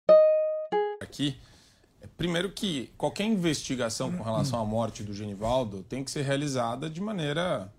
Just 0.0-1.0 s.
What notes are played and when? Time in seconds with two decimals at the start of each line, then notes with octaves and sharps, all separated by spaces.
0.09 D#5
0.72 G#4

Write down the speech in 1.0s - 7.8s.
aqui, é, primeiro que qualquer investigação com relação à morte do Genivaldo tem que ser realizada de maneira